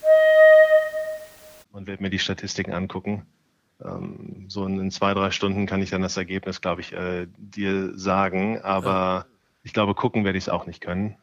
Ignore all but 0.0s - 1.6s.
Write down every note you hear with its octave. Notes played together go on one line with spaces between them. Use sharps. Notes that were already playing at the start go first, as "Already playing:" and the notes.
D#5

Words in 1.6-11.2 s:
und werde mir die Statistiken angucken. Ähm, so in, in, zwei, drei Stunden kann ich dann das Ergebnis, glaube ich, äh, dir sagen. Aber ja. ich glaube, gucken werde ich es auch nicht können.